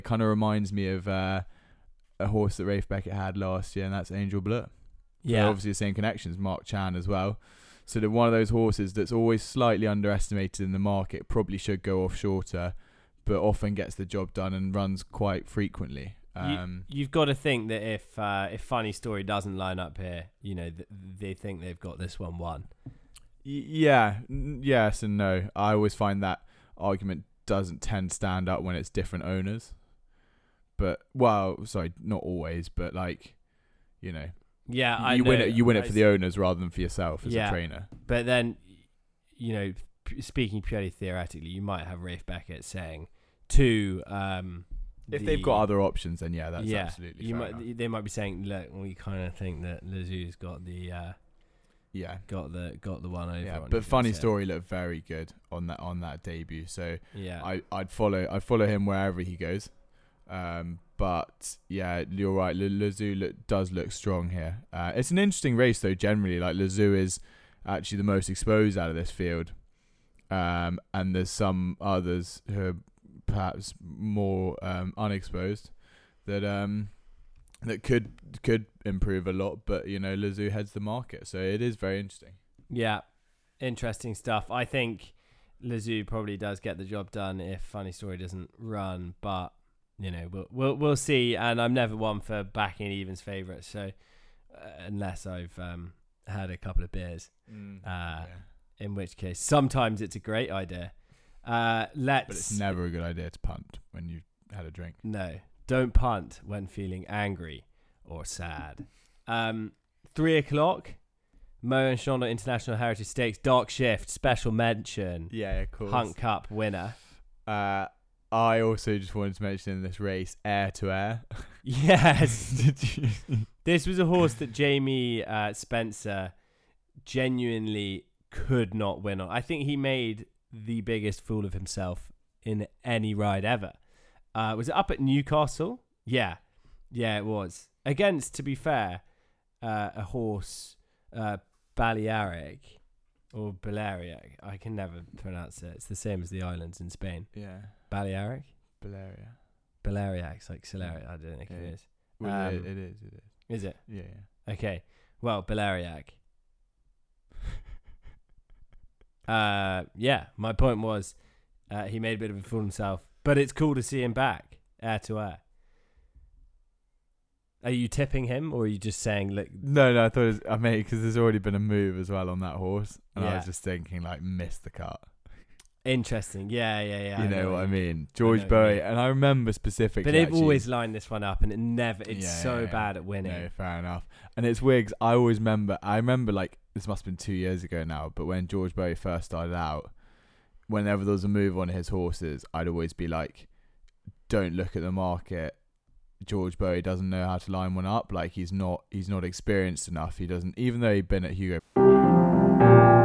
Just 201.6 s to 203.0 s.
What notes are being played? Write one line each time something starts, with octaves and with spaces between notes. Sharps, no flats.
C2 G4 G5
F3
C2
A#2 G4 G5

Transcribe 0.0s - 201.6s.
kind of reminds me of uh, a horse that Ralph Beckett had last year, and that's Angel Bleu. Yeah. They're obviously the same connections, Marc Chan as well. So they're one of those horses that's always slightly underestimated in the market, probably should go off shorter, but often gets the job done and runs quite frequently. Um, you, have got to think that if uh, if Funny Story doesn't line up here, you know th- they think they've got this one won. y- yeah, n- yes and no. I always find that argument doesn't tend to stand up when it's different owners. But well, sorry, not always, but like, you know, Yeah, I you know, win it. You win I it for the owners rather than for yourself as Yeah. a trainer. But then, you know, speaking purely theoretically, you might have Ralph Beckett saying to um, If the- they've got other options, then yeah, that's yeah, absolutely you fair might enough. they might be saying, look, we kind of think that Lazoo's got the uh, Yeah, got the got the one over. yeah. on But funny story looked very good on that on that debut. So Yeah, I I'd follow I'd follow him wherever he goes. Um, but yeah, you're right. Lazoo look, does look strong here. Uh, it's an interesting race though. Generally, like Lazoo is actually the most exposed out of this field. Um, and there's some others who are perhaps more um, unexposed that um that could could improve a lot. But you know, Lazoo heads the market, so it is very interesting. yeah, interesting stuff. I think Lazoo probably does get the job done if Funny Story doesn't run, but you know we'll we'll, we'll see. And I'm never one for backing evens favourites, so uh, unless I've um, had a couple of beers. Mm, Uh, in which case sometimes it's a great idea. Uh, let's But it's never a good idea to punt when you've had a drink. no, don't punt when feeling angry or sad. Um, three o'clock, Moet and Chandon International Heritage Stakes Dark Shift special mention. Yeah, of course. Hunt Cup winner. Uh, I also just wanted to mention in this race, air to air. Yes, this was a horse that Jamie uh, Spencer genuinely could not win on. I think he made the biggest fool of himself in any ride ever. Uh, was it up at Newcastle? Yeah, yeah, it was against. To be fair, uh, a horse, uh, Balearic or Balearic. I can never pronounce it. It's the same as the islands in Spain. Yeah, Balearic, Balearia. Baleariac's like Solaric. I don't think Yeah. it is. Well, Um, it, it is. It is. Is it? Yeah, yeah. Okay. Well, Beleriac. Uh, yeah. My point was, uh, he made a bit of a fool of himself, but it's cool to see him back, air to air. Are you tipping him, or are you just saying, "Look, No, no, I thought it was, I mean, because there's already been a move as well on that horse, and I was just thinking like, miss the cut. Interesting"? Yeah, yeah, yeah. you know, what I mean? George you Bowie, and I remember specifically. But they've actually- always lined this one up, and it never. It's Yeah, so yeah. bad at winning. No, fair enough. And it's wigs. I always remember. I remember like this must have been two years ago now. But when George Boughey first started out, whenever there was a move on his horses, I'd always be like, "Don't look at the market. George Boughey doesn't know how to line one up. Like he's not. He's not experienced enough. He doesn't. Even though he'd been at Hugo